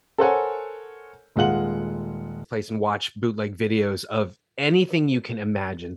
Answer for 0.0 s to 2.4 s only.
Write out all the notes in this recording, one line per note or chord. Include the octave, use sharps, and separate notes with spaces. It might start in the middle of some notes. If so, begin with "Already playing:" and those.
A4 A#4 C5 C#5 F#5 G#5
D#1 G#3 F4 F#5 F#7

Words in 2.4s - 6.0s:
place and watch bootleg videos of anything you can imagine.